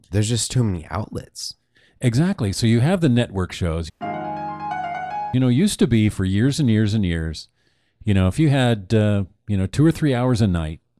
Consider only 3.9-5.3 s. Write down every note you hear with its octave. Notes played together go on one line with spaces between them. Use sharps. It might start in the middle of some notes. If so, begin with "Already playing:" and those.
F2 D#3 G#3 F5
F#5
G#5
G#5
C6
G#5
F#5
F5
F#5
G#5